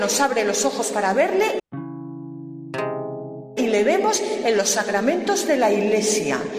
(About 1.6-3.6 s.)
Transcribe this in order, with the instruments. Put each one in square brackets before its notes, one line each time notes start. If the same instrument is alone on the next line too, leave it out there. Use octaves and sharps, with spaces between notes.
[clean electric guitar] C#3 E3
[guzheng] C3 G#3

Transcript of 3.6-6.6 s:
y le vemos en los sacramentos de la Iglesia.